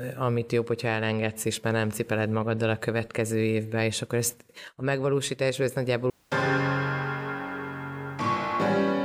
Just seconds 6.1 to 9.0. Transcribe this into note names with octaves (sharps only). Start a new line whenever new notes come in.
F#1 C#3 G4 C5 A6
G1 A#2 C#6
G3 B3 C#4 B4